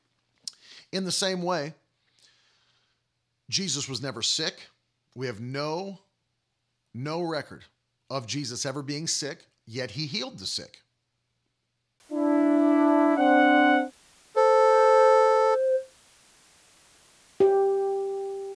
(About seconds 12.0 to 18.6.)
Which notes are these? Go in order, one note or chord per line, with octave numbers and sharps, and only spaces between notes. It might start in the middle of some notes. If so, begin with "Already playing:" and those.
D4 E4
C4 D4 F#5
A4 C5
G4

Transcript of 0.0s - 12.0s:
In the same way, Jesus was never sick. We have no no record of Jesus ever being sick, yet he healed the sick.